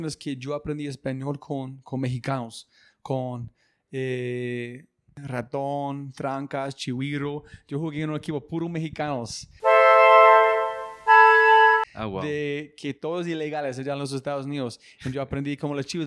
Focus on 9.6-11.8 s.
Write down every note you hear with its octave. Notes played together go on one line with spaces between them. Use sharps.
A4 C5 E5 C6
A4 A5 B5 G#6